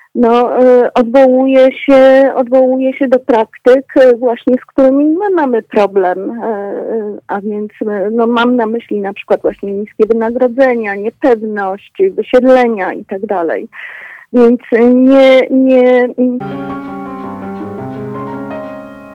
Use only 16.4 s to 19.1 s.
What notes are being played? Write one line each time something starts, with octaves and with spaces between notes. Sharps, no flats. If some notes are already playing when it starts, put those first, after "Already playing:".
Already playing: C#3 G3 G5
C#4
C#4 C#6
G3
C4
G2
G3
G#2
C3
G#3
C#4 C6
A#5
C#4
C4 D#5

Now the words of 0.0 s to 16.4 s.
no, y, odwołuje, się, odwołuje się do praktyk y, właśnie, z którymi my mamy problem. A więc no, mam na myśli na przykład właśnie niskie wynagrodzenia, niepewność, wysiedlenia i tak dalej. Więc nie, nie,